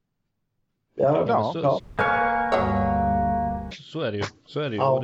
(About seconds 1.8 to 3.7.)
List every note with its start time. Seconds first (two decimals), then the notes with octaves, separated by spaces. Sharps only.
1.99 A#3 B4 G#5 C#6 F6
2.52 D2 G2 F#3 C#5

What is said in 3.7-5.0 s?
så är det ju. Så är det ju. Ja.